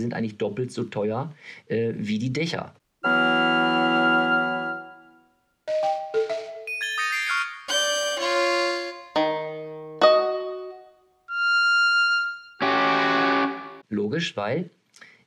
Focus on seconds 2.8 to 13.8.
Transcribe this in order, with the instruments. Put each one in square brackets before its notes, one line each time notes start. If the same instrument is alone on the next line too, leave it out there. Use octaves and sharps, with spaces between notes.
[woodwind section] E3 F#3 B3 E4 F6
[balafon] D#5
G5
A4
E5
[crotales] D#7
G#6 A6 G7
D#6 G6 A#6 C#7 D#7
G6 A#6 C7 D7
C#6 F6 F#6 G#6 C#7
[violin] D5 G6
F4 C#5
[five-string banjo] D#3
F#4 D#5
[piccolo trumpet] F6
[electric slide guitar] C#4 G4 [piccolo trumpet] F#4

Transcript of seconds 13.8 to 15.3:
Logisch, weil